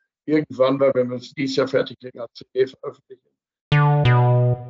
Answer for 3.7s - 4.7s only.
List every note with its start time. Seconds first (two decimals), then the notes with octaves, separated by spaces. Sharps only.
3.72 D3
4.05 B2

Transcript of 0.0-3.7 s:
irgendwann, weil wir uns dieses Jahr fertig legen, als CD veröffentlichen